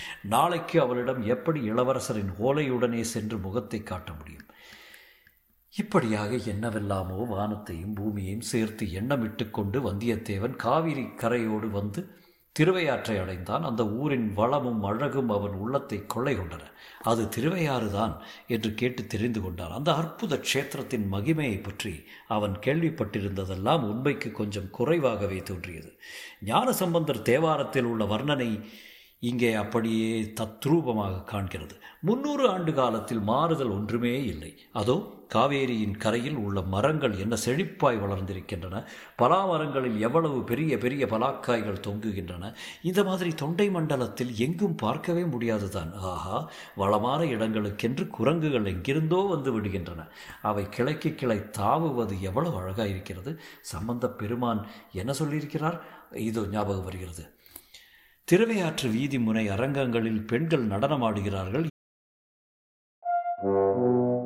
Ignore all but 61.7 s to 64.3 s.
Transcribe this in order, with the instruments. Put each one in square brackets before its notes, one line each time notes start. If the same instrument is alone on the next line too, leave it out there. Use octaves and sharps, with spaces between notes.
[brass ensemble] F5
G2
B2